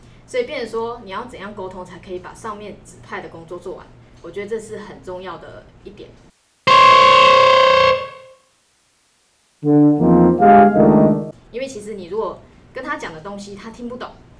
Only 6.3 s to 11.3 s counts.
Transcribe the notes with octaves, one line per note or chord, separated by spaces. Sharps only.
C5 C#5
D3
E2 F3 A#3 C4 D#4
G1 G#3 G4 G#4 F5
C#2 D#3 A3 D4 D#5